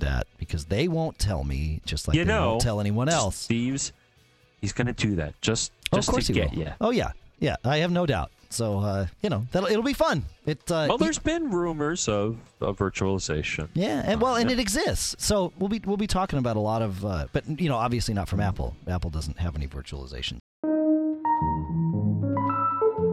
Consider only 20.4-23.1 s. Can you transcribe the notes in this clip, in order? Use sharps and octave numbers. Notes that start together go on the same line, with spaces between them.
D#4
A#5
D#2
E3
G#2
C#4
B5
E6
A4
F2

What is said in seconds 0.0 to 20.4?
that because they won't tell me, just like you they know, won't tell anyone else. Steve's. He's going to do that just Oh, just of course to he get will. you. Oh yeah, yeah. I have no doubt. So uh, you know that'll it'll be fun. It uh, Well, there's been rumors of, of virtualization. Yeah, and well, and it exists. So we'll be we'll be talking about a lot of, uh, but you know, obviously not from Apple. Apple doesn't have any virtualization